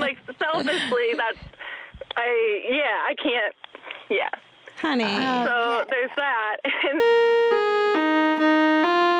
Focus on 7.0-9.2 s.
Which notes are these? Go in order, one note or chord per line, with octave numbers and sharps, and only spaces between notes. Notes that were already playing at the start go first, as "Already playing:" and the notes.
Already playing: A#4
G#4
D#4
D#4
F4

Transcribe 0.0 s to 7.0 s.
like selfishly, that's I yeah, I can't. Yeah. Honey. so there's that, and